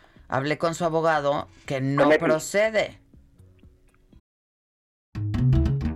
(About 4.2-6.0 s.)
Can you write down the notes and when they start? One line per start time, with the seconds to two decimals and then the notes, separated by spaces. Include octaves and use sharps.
5.15 G#2
5.34 C3 B3
5.53 D2 E4
5.65 C#3
5.81 D#2 B3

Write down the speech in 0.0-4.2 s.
hablé con su abogado que no procede.